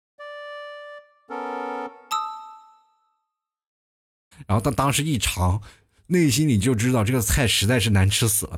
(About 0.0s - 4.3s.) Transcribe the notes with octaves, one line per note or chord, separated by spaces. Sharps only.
D5
B3 C#4 A4 A#4
A5 D#6 E6